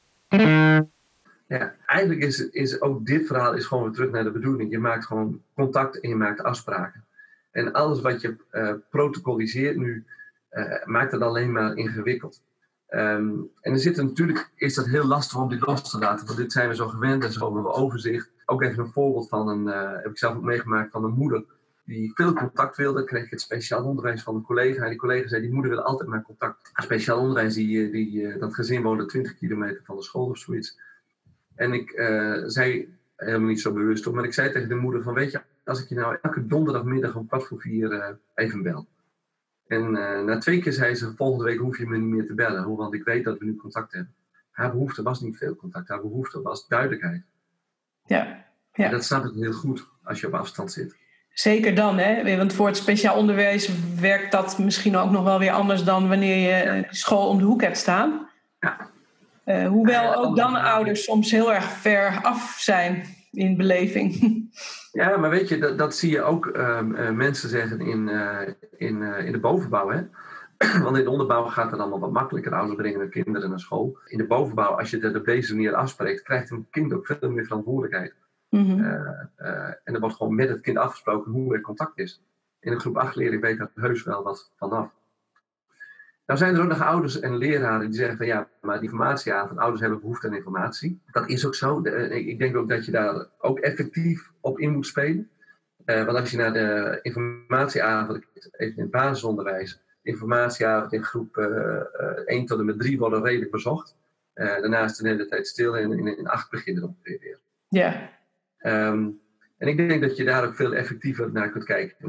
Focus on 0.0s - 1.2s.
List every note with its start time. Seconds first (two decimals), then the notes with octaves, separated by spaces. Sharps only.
0.33 G3
0.39 A3
0.44 D#3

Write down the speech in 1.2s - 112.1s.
Ja, eigenlijk is, is ook dit verhaal is gewoon weer terug naar de bedoeling. Je maakt gewoon contact en je maakt afspraken. En alles wat je uh, protocoliseert nu, uh, maakt het alleen maar ingewikkeld. Um, en er zit natuurlijk, is dat heel lastig om dit los te laten, want dit zijn we zo gewend en zo hebben we overzicht. Ook even een voorbeeld van een, uh, heb ik zelf ook meegemaakt, van een moeder die veel contact wilde, kreeg ik het speciaal onderwijs van een collega. En die collega zei, die moeder wil altijd maar contact. Speciaal onderwijs, die, die, dat gezin woonde 20 kilometer van de school of zoiets. En ik zei, helemaal niet zo bewust op, maar ik zei tegen de moeder van, weet je, als ik je nou elke donderdagmiddag om kwart voor vier even bel. En na twee keer zei ze, volgende week hoef je me niet meer te bellen, want ik weet dat we nu contact hebben. Haar behoefte was niet veel contact, haar behoefte was duidelijkheid. Ja, ja. dat snap ik heel goed als je op afstand zit. Zeker dan, hè? want voor het speciaal onderwijs werkt dat misschien ook nog wel weer anders dan wanneer je school om de hoek hebt staan. Ja. Uh, hoewel ook dan ouders soms heel erg ver af zijn in beleving. Ja, maar weet je, dat, dat zie je ook ehm, eh, mensen zeggen in, uh, in, in de bovenbouw. Hè? Want in de onderbouw gaat het allemaal wat makkelijker. Ouders brengen hun kinderen naar school. In de bovenbouw, als je dat op deze manier afspreekt, krijgt een kind ook veel meer verantwoordelijkheid. Mhm. Eh, eh, en er wordt gewoon met het kind afgesproken hoe er contact is. In een groep 8 leerling weet daar heus wel wat vanaf. Nou zijn er ook nog ouders en leraren die zeggen van ja, maar die informatieavond, ouders hebben behoefte aan informatie. Dat is ook zo. Eh, ik denk ook dat je daar ook effectief op in moet spelen. want als je naar de informatieavond, even in het basisonderwijs, informatieavond in groep 1 tot en met 3 worden redelijk bezocht. daarnaast de hele tijd stil en in, in 8 beginnen ongeveer weer. Ja. Ehm, en ik denk dat je daar ook veel effectiever naar kunt kijken.